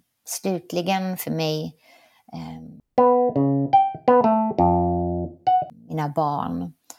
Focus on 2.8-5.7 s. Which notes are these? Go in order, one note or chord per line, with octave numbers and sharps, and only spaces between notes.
B3
C#3
G5
B3
A3
F2
F#5